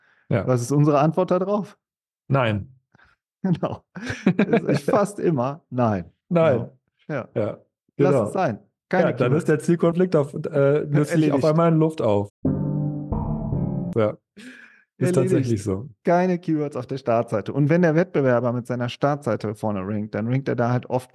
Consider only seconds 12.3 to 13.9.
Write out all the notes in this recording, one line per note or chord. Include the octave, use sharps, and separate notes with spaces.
D3 G3 C4
D1 D#3 A3
C#3 F3 G3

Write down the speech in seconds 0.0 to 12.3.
Ja. Was ist unsere Antwort darauf? Nein. Genau. Fast immer nein. Nein. Genau. Ja. ja. Genau. Lass es sein. Keine ja, dann ist der Zielkonflikt auf, äh, löst sich auf einmal in Luft auf.